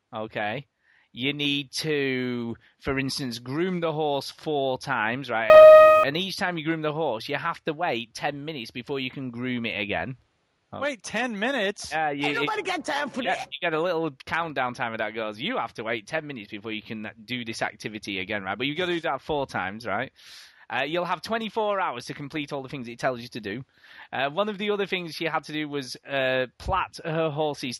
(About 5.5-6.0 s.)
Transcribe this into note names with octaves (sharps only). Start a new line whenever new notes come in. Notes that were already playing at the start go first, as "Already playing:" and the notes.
Already playing: D#5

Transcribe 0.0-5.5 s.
Okay, you need to, for instance, groom the horse four times, right?